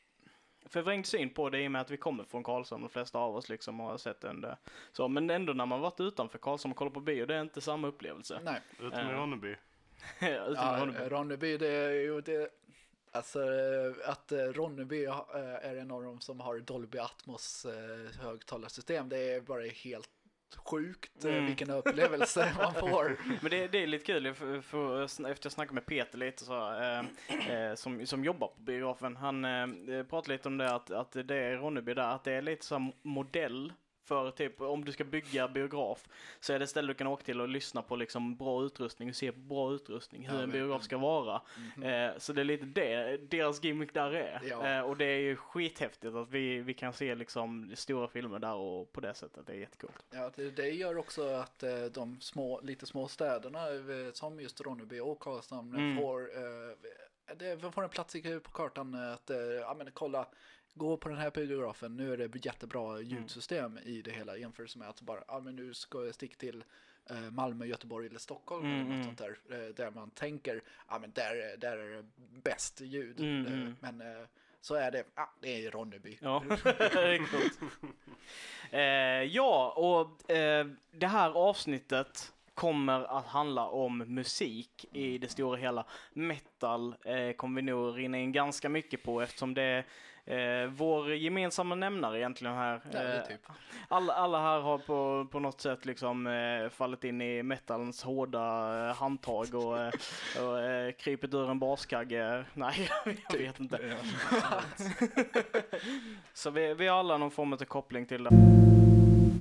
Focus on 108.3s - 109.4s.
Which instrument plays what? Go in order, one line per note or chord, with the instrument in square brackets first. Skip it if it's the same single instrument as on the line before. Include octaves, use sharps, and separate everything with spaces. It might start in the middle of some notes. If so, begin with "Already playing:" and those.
Already playing: [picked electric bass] A1 A2 F3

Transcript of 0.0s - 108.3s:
förvrängd syn på det i och med att vi kommer från Karlshamn, de flesta av oss liksom har sett den där. Så, men ändå när man varit utanför Karlshamn och kollat på bio, det är inte samma upplevelse. Nej. Utom i Ja. Ronneby. Ja, Ronneby. Ronneby, det är ju det. Alltså eh, att eh, Ronneby eh, är en av de som har Dolby Atmos eh, högtalarsystem. Det är bara helt sjukt eh, Mm. vilken upplevelse man får. Men det, det är lite kul, för, för, efter jag snackade med Peter lite så, eh, eh, som, som jobbar på biografen, han eh, pratade lite om det att, att det är Ronneby där, att det är lite som modell för typ om du ska bygga biograf så är det ett ställe du kan åka till och lyssna på liksom bra utrustning och se på bra utrustning, hur Ja, en biograf ska vara. Eh, så det är lite det deras gimmick där är. Ja. Eh, och det är ju skithäftigt att vi, vi kan se liksom stora filmer där och på det sättet, det är jättekult. Ja, det, det gör också att eh, de små, lite små städerna eh, som just Ronneby och Karlshamn Mm. får, eh, det får en plats i- på kartan att eh, ja, men kolla, gå på den här biografen, nu är det jättebra ljudsystem i det hela jämfört med att bara, ja men nu ska jag sticka till eh, Malmö, Göteborg eller Stockholm eller något sånt där, eh, där man tänker, ja men där, där är det bäst ljud. Mm, Eh, mm. Men eh, så är det, ja det är Ronneby. Ja. Eh, ja, och det här avsnittet kommer att handla om musik i det stora hela. Metal eh, kommer vi nog rinna in ganska mycket på eftersom det är eh, vår gemensamma nämnare egentligen här. Ja, Eh, typ. alla, alla här har på, på något sätt liksom eh, fallit in i metalens hårda eh, handtag och, eh, och eh, krypit ur en baskagge. Nej, jag vet inte. Så vi, vi har alla någon form av koppling till det.